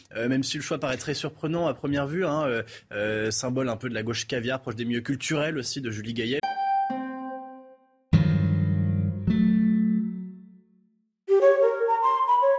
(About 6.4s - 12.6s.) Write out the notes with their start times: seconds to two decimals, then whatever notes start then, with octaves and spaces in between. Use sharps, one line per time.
6.43 G5
6.90 C4
8.13 G2 D#3 F3 F#3
9.27 F#3 A3
11.29 G4
11.41 C#5
11.62 A#4
11.87 A#5
12.02 C6
12.27 B5
12.42 C#5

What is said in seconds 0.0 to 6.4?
même si le choix paraît très surprenant à première vue, hein, symbole un peu de la gauche caviar, proche des milieux culturels aussi de Julie Gaillet,